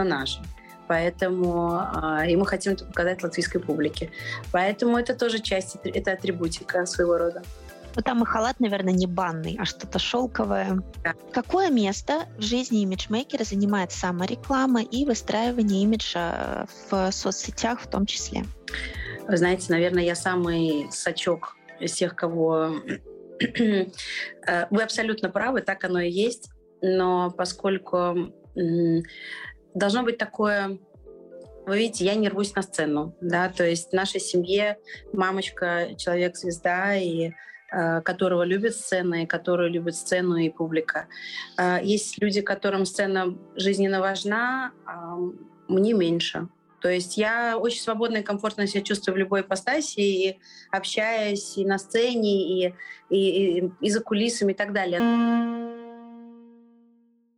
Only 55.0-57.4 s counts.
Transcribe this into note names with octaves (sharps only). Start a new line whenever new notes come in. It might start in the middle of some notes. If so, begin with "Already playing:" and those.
Already playing: A#3